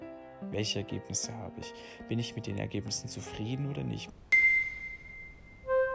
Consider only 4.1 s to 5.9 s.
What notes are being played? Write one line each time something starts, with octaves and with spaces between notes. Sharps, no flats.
C7
C5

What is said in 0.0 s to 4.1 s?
welche Ergebnisse habe ich, bin ich mit den Ergebnissen zufrieden oder nicht?